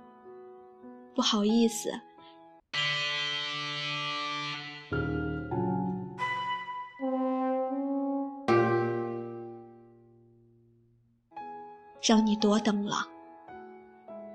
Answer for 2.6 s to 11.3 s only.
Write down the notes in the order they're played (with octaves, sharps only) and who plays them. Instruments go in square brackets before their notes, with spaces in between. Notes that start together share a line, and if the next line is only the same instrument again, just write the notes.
[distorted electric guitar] D3 [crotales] B6 G7
[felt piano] D#1 D#2 G#4 F6
A#1 C#3 F#3 F#5 G#5 A5
[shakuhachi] B5
[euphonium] C4
C#4
[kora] A#2 G4